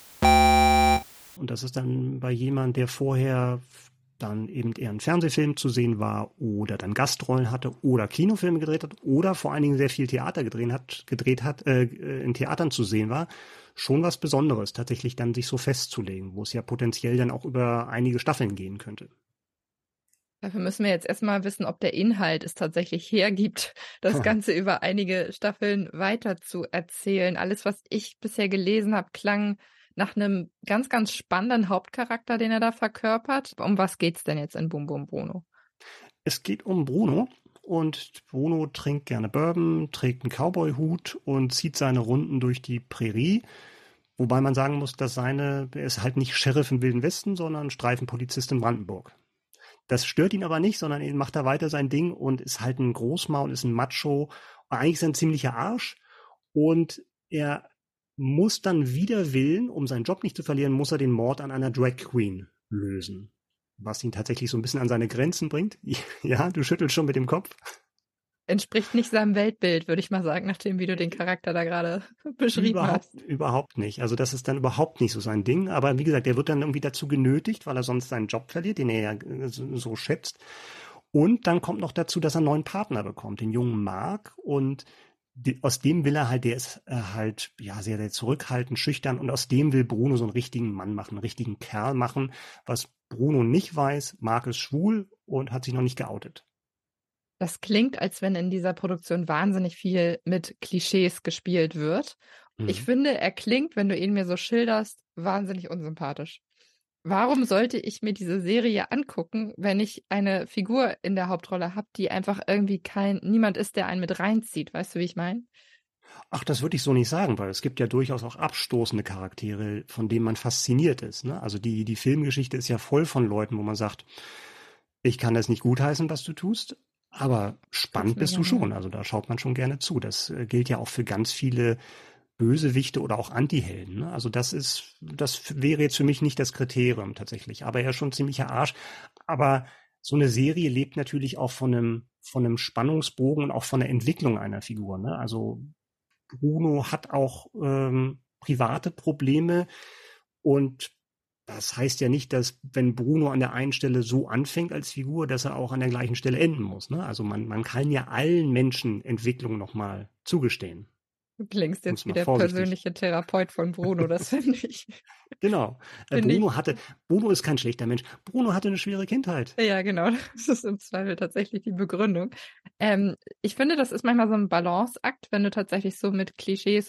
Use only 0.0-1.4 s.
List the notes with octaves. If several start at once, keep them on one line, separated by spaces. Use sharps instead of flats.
D2 G5